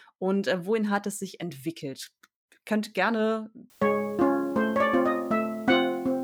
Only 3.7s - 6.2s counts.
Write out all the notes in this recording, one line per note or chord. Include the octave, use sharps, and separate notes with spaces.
G#3 C#5
C#4 F4
A3 C5
C#5
D5
C4 F4
D#5
A3 E5
C4 F4 F#5
C4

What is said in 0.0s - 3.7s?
und äh, wohin hat es sich entwickelt? Könnt gerne